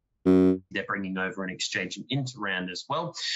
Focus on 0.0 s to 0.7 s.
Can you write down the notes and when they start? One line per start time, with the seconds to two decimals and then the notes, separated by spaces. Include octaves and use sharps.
0.26 F#2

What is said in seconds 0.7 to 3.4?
they're bringing over and exchanging into Rand as well.